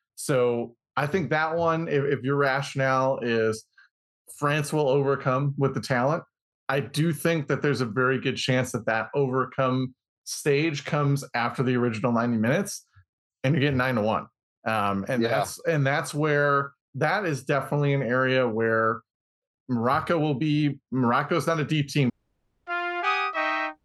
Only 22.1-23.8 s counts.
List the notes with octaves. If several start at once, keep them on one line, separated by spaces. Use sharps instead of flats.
F4 F5
G4 F#5 G#5 D#6
D#4 D#5 E5 G5 C#6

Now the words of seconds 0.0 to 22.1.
So I think that one, if, if your rationale is France will overcome with the talent, I do think that there's a very good chance that that overcome stage comes after the original 90 minutes and you get nine to one. Um, and yeah. that's and that's where that is definitely an area where Morocco will be. Morocco's not a deep team.